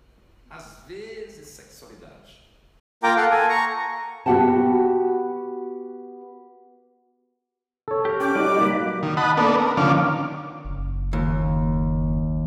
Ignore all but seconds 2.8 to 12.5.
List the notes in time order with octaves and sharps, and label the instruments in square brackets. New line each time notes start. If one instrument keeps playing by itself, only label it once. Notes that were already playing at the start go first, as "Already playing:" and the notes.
[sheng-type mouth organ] A#3 F4 A#4 G5 A#5 D6
A4 F5 F#5
A4 G#5
A#5 C#6
[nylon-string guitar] B3 F#4 G4 F#5 G5 A5
[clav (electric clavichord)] A4 C#5
[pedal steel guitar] G4 A#4
[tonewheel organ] C#4 G5 [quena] D6
[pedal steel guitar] F#3 B4 D5 [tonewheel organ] G3 D#4 F#4
[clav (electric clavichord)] A#3 [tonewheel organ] B5
[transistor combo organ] D#3
D#5 F#5 A5 B5
A#3 B3 D4 A4
A#4
D3 D#3 F3 C#4 F5 D6
[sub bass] F#1
[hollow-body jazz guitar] D#2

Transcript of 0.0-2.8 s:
Às vezes, sexualidade.